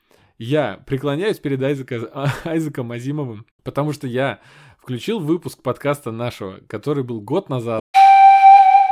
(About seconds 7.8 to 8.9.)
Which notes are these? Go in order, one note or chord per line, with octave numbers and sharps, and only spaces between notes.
G5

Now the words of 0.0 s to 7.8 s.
я преклоняюсь перед Айзека, Айзеком Азимовым, потому что я включил выпуск подкаста нашего, который был год назад.